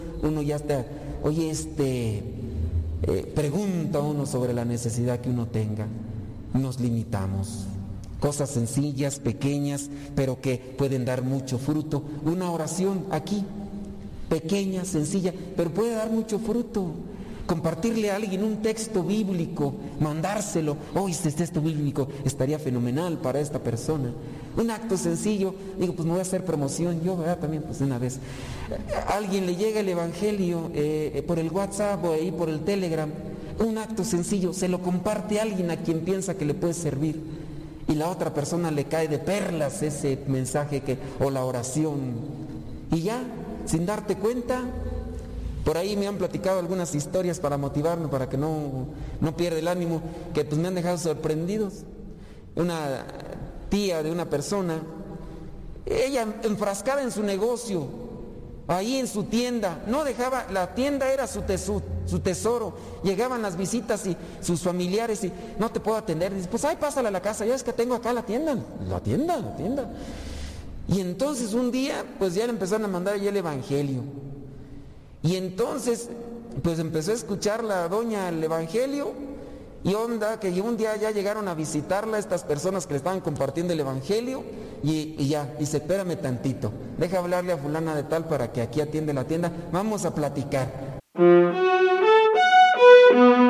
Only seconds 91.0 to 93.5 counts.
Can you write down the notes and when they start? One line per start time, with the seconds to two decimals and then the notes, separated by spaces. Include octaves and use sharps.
91.18 F3
91.55 F#4
92.05 A4
92.37 F#5
92.77 B4
93.15 B3